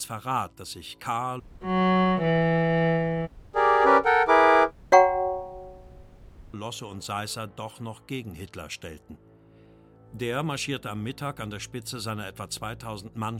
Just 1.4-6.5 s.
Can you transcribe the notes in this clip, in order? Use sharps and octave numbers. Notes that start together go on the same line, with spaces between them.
F#3
E3
G4 G#4 A#4 D5
C#4 G4 A#4 B4 D5
A4 A#4 F#5 G5
E4 G#4 A#4 B4 D6
F#4 C#5 F#5 G5 A#5 C#6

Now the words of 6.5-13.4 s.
Losse und Seisser doch noch gegen Hitler stellten. Der marschierte am Mittag an der Spitze seiner etwa 2000 Mann